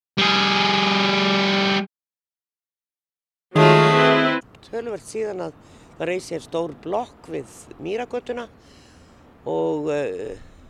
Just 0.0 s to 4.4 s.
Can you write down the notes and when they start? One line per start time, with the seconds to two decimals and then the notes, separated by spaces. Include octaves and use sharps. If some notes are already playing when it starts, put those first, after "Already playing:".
0.18 G3 G#4
3.56 D#3 F#3 G#3 A3 F4 F#4 G#4
3.93 C4 E4 B4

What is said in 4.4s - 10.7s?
tölvert síðan að það reysi hér stór blokk við Mýragötuna. Og uh,